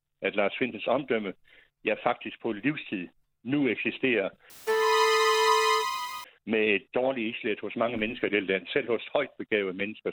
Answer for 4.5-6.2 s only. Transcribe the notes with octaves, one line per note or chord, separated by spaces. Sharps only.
A4 B5 C6 D#6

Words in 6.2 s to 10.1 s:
med et dårligt islet hos mange mennesker i det land, selv hos højt begavede mennesker,